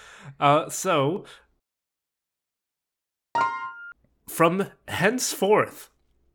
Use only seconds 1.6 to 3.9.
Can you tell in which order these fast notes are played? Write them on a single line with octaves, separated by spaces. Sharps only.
A#5 F6 C6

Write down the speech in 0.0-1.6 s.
Uh, so,